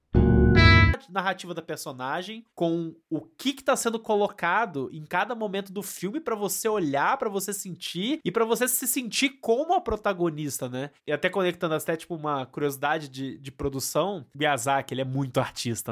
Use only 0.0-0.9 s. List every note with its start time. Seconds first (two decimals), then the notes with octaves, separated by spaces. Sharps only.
0.15 D1 C#2 A#2 F#3 F#4
0.56 E2 G2 D#3 E4